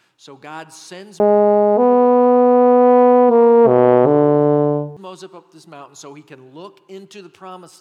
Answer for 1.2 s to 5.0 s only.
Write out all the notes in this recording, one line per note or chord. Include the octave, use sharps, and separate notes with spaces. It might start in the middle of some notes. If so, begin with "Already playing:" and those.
Already playing: G#3
B3
A#3
B2
D3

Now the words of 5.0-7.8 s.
Moses up this mountain so he can look into the promised